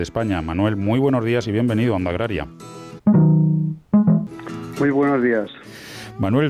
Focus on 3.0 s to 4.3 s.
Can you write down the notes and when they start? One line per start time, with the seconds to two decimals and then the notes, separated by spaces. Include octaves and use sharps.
3.07 G#3
3.14 D#3 F#3
3.94 G#3
4.07 E3 G#3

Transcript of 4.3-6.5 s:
Muy buenos días. Manuel,